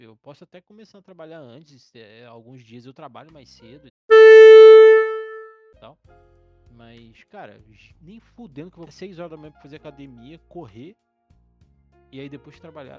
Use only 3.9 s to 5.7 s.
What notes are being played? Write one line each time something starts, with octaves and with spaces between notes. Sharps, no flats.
A4